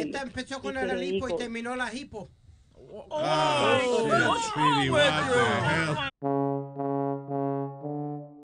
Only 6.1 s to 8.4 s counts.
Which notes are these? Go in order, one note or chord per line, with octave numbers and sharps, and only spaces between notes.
C#3
C#3
C#3
D3